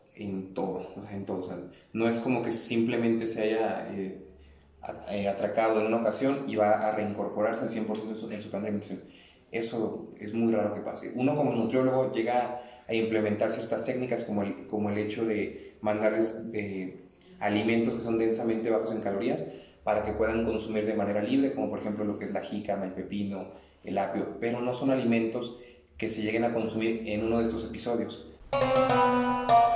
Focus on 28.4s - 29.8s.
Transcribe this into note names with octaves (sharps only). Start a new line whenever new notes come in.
C#4
C4
C4
B3
A#3